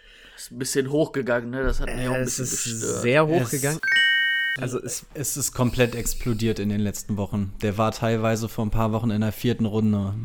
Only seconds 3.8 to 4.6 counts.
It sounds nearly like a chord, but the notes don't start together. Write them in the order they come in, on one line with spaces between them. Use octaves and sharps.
G6 C#7 A#6 F#7